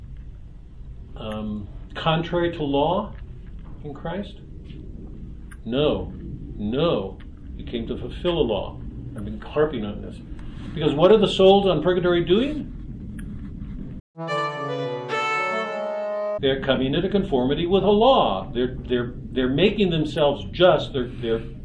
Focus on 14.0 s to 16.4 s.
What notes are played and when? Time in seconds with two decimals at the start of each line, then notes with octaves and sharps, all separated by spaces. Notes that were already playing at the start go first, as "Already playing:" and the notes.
14.17 E3
14.27 D3 D5
14.55 C#3
14.68 B4
14.82 B2
15.09 D3 A4
15.36 F#3
15.52 A3
15.63 G#3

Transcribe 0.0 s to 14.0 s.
um, contrary to law in Christ? No, no. He came to fulfill a law. I've been harping on this. Because what are the souls on purgatory doing?